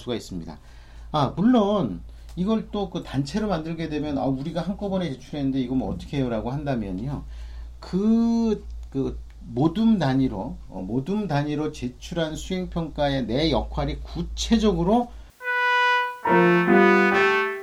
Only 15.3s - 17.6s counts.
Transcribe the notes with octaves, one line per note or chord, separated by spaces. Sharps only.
B4
F3 A3 A#4 A#5
G3 B3 F4
A3 G4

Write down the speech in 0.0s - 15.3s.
수가 있습니다. 아 물론 이걸 또 그 단체로 만들게 되면 아 우리가 한꺼번에 제출했는데 이거 뭐 어떻게 해요라고 한다면요. 그 그 모둠 단위로 어, 모둠 단위로 제출한 수행 평가의 내 역할이 구체적으로